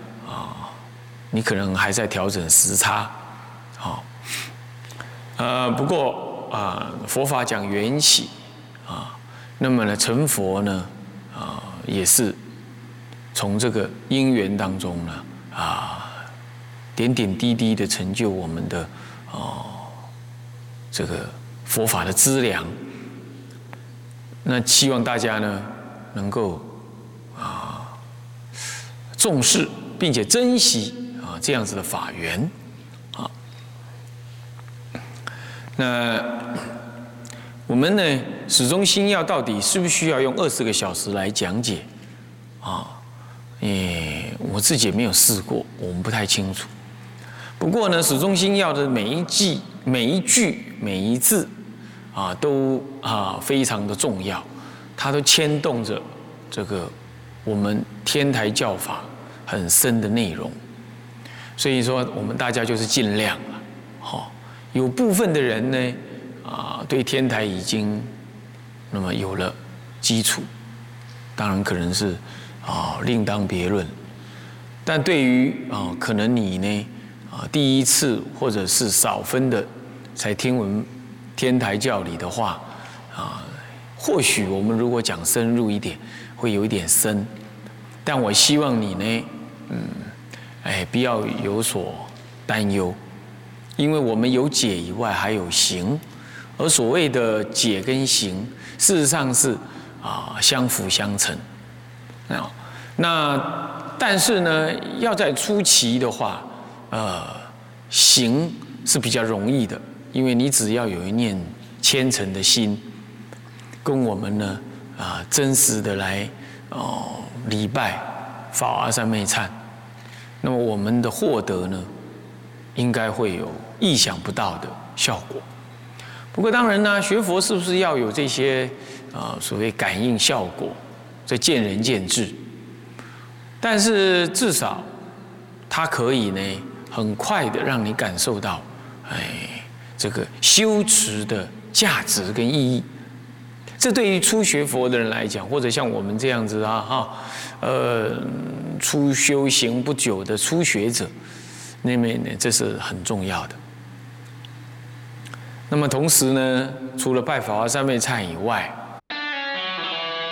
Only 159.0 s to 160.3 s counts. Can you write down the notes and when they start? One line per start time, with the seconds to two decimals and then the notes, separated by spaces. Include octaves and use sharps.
159.11 D4
159.33 C#4
159.54 F#3
159.77 E3
159.84 F#3
159.92 E3